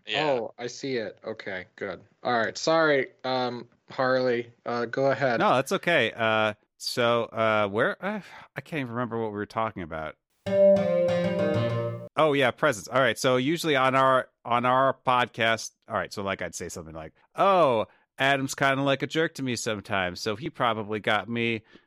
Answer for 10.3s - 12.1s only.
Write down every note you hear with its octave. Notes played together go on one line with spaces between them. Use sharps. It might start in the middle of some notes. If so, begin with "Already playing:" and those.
G3
F3
F3
G3
D#3
A#2
A#2